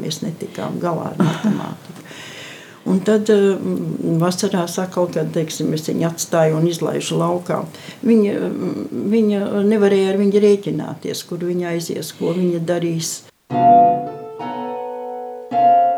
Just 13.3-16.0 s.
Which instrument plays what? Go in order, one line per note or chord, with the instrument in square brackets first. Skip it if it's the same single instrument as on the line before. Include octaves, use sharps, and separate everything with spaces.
[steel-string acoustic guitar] F2 D3 G#3 B3 F#4 F5
A4
B3 A4 C#5 F#5 G#5 A#5
C#4 A4 A#4 C5 F5